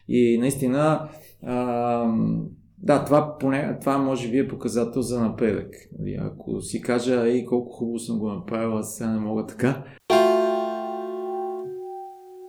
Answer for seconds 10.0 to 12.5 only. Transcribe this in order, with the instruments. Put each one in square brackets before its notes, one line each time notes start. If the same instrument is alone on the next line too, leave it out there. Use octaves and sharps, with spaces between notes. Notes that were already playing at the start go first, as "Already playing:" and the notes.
[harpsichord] A3 F4 [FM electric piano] F#4 G5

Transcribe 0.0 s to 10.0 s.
И наистина, а, да, това, поне, това може би е показател за напредък. Нали, ако си кажа, ей, колко хубаво съм го направил, аз сега не мога така,